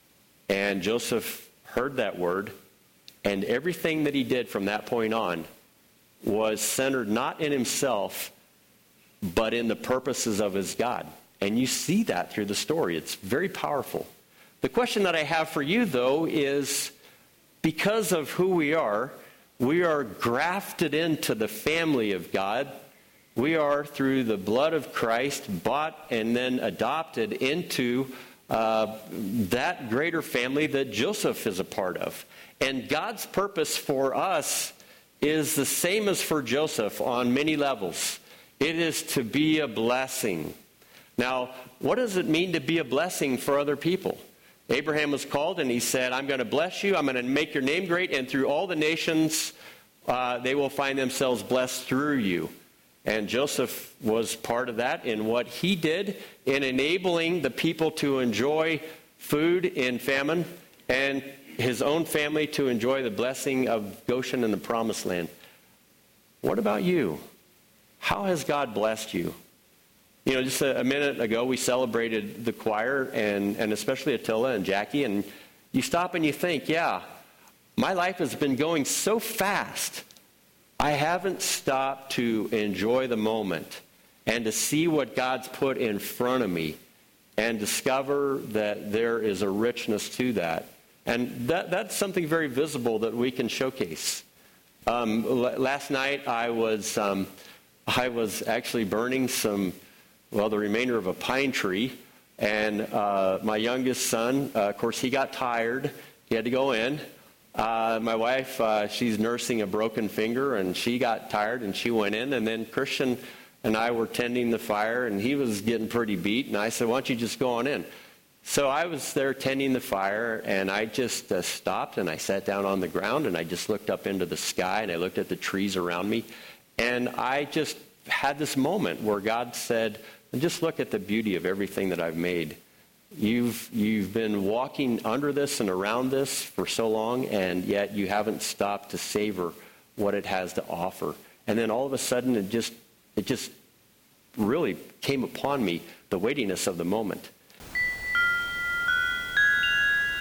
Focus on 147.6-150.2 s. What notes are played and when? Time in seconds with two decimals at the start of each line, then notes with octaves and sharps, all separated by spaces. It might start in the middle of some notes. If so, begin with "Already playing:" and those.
147.75 B6
148.15 F6
148.88 F#6
149.37 G#6
149.63 F7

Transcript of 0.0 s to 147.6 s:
And Joseph heard that word, and everything that he did from that point on was centered not in himself, but in the purposes of his God. And you see that through the story. It's very powerful. The question that I have for you, though, is because of who we are, we are grafted into the family of God. We are, through the blood of Christ, bought and then adopted into uh, that greater family that Joseph is a part of. And God's purpose for us is the same as for Joseph on many levels it is to be a blessing. Now, what does it mean to be a blessing for other people? Abraham was called and he said, I'm going to bless you, I'm going to make your name great, and through all the nations uh, they will find themselves blessed through you. And Joseph was part of that in what he did in enabling the people to enjoy food in famine and his own family to enjoy the blessing of Goshen and the promised land. What about you? How has God blessed you? You know, just a, a, minute ago, we celebrated the choir and, and especially Attila and Jackie, and you stop and you think, yeah, my life has been going so fast. I haven't stopped to enjoy the moment and to see what God's put in front of me and discover that there is a richness to that. And that, that's something very visible that we can showcase. Um, l- last night, I was, um, I was actually burning some well, the remainder of a pine tree. And uh, my youngest son, uh, of course, he got tired. He had to go in. Uh, my wife, uh, she's nursing a broken finger, and she got tired and she went in. And then Christian and I were tending the fire, and he was getting pretty beat. And I said, Why don't you just go on in? So I was there tending the fire, and I just uh, stopped and I sat down on the ground and I just looked up into the sky and I looked at the trees around me. And I just had this moment where God said, and just look at the beauty of everything that I've made. You've, you've been walking under this and around this for so long, and yet you haven't stopped to savor what it has to offer. And then all of a sudden, it just, it just really came upon me the weightiness of the moment.